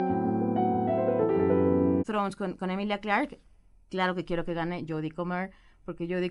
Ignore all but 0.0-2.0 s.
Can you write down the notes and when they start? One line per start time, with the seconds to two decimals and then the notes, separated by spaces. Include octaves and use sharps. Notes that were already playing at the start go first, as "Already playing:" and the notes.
Already playing: F#3 C4 G5
0.09 A2
0.25 A2
0.41 B3
0.56 F#3 F#5
0.72 A2
0.87 A2 E5
0.97 C5
1.03 B3 B4
1.19 E3 A4
1.29 G4
1.35 F#2 A4
1.50 F#2 B4
1.66 B3
1.81 E3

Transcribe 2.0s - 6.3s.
Thrones con, con Emilia Clark. Claro que quiero que gane Jodie Comer, porque Jodie